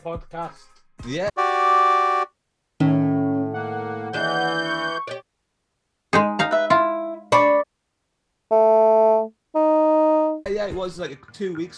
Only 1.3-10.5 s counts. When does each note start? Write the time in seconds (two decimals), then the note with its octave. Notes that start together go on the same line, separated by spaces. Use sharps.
1.37 F#4 G4 D5
2.80 A2 D#3 C#4
3.54 A#3 F#5
4.13 D#2 E3 D4 G#4 G6
4.65 C#6
5.07 G4 C#5 D5
6.13 G#3 D#4 G#4
6.39 D#4 F5 A#5
6.51 B4 E5
6.70 E4 F4
7.32 D4 B5 C#6
8.51 A3
9.55 D#4